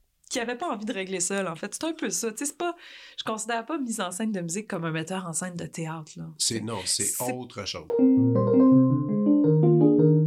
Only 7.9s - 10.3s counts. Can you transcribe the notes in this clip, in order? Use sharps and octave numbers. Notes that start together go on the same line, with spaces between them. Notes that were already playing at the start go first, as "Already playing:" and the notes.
Already playing: A#4
C4
A#2
G3 C5
A#4
C4
C5
C3
D3
G#3
D4
D#3 A#4
A#3 F4
D4 G#4
D#3 A#4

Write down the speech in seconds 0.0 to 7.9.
qui avaient pas envie de régler seuls en fait c'est un peu ça tu sais c'est pas je considère pas mise en scène de musique comme un metteur en scène de théâtre là C'est, non, c'est autre chose.